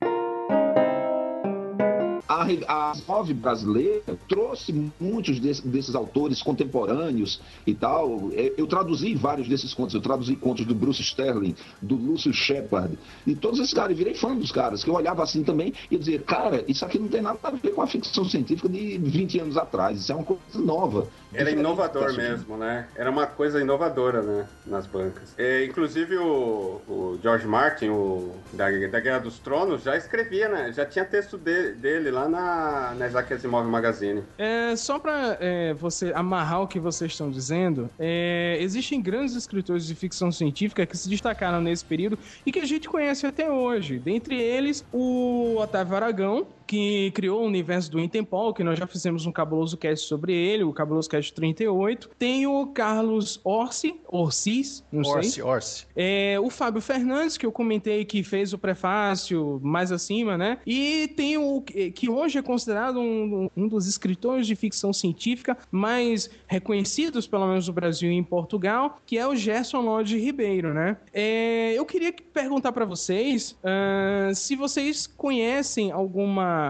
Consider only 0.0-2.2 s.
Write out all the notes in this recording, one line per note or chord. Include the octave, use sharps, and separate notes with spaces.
F4 A#4
G#3 C#4 D#4
C4 D#4 E4
G3
G#3 B3
F4